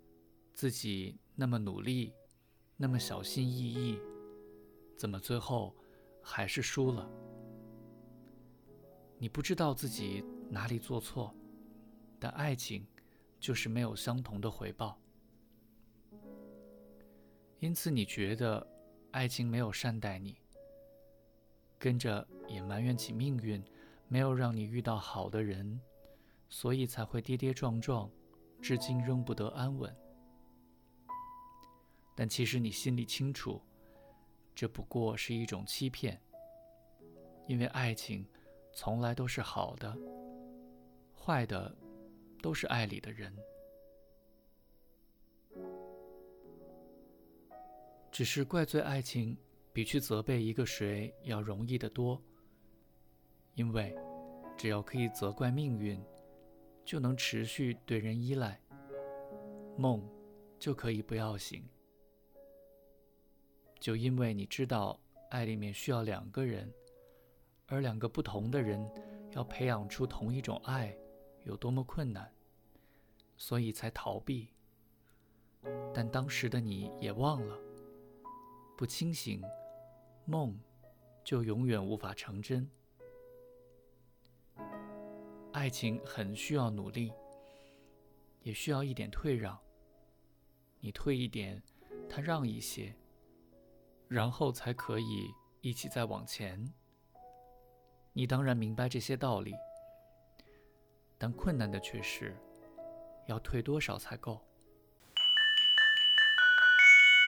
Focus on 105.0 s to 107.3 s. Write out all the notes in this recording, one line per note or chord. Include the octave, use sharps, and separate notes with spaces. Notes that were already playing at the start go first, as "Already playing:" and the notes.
F#7
A6
F#7
A6
F#7
A6
F#6
F#6
C#7
F#7